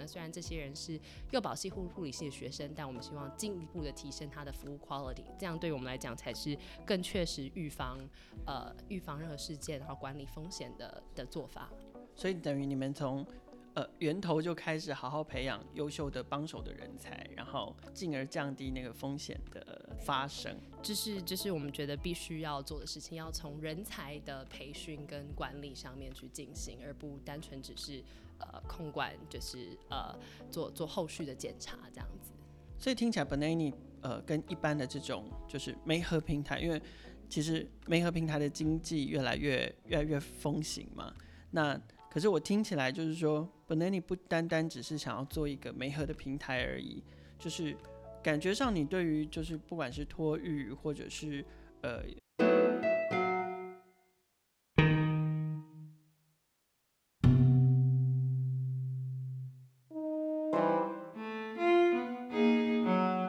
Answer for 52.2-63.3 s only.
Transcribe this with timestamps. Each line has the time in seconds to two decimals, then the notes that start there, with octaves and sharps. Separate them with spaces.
52.39 F#3 A3 B3 C4 D#4 E4
52.83 E5
53.11 F#3 F5
54.78 D#3
57.24 C3 B3
59.92 D#4
60.53 E3 G3 G4 C5
61.16 A3
61.58 F4
61.95 B3
62.30 A#3 D#4 G#4
62.84 F#3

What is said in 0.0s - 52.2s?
那虽然这些人是 幼保系护护理系的学生，但我们希望进一步的提升他的服务 quality，这样对我们来讲才是更确实预防 呃。呃，预防任何事件，然后管理风险的的做法。所以等于你们从呃源头就开始好好培养优秀的帮手的人才，然后进而降低那个风险的发生。这是这是我们觉得必须要做的事情，要从人才的培训跟管理上面去进行，而不单纯只是呃控管，就是呃做做后续的检查这样子。所以听起来，Benoni 呃跟一般的这种就是媒合平台，因为其实媒合平台的经济越来越越来越风行嘛，那 可是我听起来就是说，Benoni 不单单只是想要做一个媒合的平台而已，就是感觉上你对于就是不管是托育或者是呃